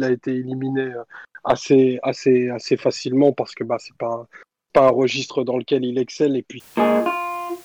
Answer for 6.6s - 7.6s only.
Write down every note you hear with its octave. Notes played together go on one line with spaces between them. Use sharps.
A#2 G#3 G#4
F4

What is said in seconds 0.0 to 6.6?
a été éliminé euh, assez, assez, assez facilement parce que bah c'est pas pas un registre dans lequel il excelle et puis